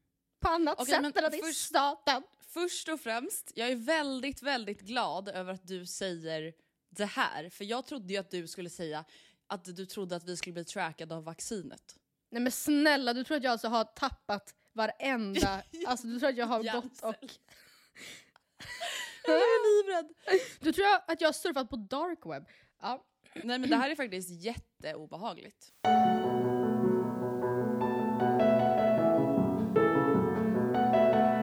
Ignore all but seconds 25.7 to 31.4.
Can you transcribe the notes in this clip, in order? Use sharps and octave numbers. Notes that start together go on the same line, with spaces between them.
A3 F#5
F#3
B2
B2
A3
F#3
B2
B2
B2
A3
B2 A5
A3
B2 F#5
A3 E5
B2 F#5
A3 E5
E3 E5
C#3
F#2
A3
E3 A4
C#3
F#2
A3
B2
A3 F#5
B2 E5
A3 F#5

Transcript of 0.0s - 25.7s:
På annat Okej, sätt än att det är staten. Först och främst, jag är väldigt, väldigt glad över att du säger det här. För jag trodde ju att du skulle säga att du trodde att vi skulle bli trackade av vaccinet. Nej men snälla, du tror att jag alltså har tappat varenda... alltså du tror att jag har gått och... Jag är livrädd. Du tror att jag har surfat på dark web? Ja. Nej men det här är faktiskt jätteobehagligt.